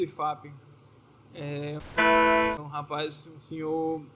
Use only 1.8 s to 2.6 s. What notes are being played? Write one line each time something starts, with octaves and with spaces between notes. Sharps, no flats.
A3 E4 B4